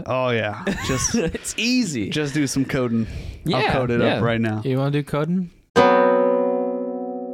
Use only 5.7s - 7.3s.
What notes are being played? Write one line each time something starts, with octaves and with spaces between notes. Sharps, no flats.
F#3 B3 C4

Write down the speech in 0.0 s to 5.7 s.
Oh yeah. Just it's easy. just do some coding. Yeah, I'll code it yeah. up right now. You want to do coding?